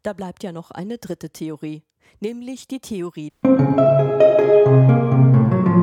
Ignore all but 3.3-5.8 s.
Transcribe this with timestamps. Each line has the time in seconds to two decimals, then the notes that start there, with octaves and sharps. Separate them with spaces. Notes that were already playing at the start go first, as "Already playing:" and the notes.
3.45 C4
3.59 C#3
3.78 E5
3.99 G#4
4.20 D#5
4.39 G#4
4.66 C3
4.89 A#3
5.11 C3
5.34 A2
5.51 F#3
5.66 F3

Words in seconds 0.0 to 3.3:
da bleibt ja noch eine dritte Theorie, nämlich die Theorie